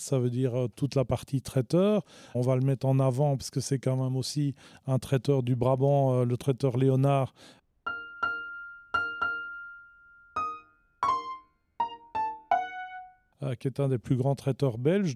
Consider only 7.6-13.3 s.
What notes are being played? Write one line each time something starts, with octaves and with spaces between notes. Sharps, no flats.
F6
F6
F6
F6
D#6
C#6
C6
A#5
A5
F#5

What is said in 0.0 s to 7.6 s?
Ça veut dire toute la partie traiteur. On va le mettre en avant parce que c'est quand même aussi un traiteur du Brabant, le traiteur Léonard,